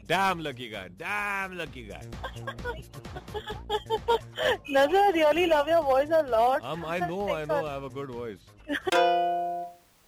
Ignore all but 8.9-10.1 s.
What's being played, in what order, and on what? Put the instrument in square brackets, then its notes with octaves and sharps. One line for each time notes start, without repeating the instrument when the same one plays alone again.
[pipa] F3 B4